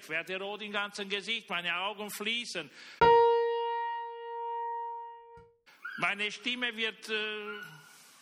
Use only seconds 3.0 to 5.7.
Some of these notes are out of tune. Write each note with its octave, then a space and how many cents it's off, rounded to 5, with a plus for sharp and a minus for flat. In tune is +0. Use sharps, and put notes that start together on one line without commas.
A#4 +0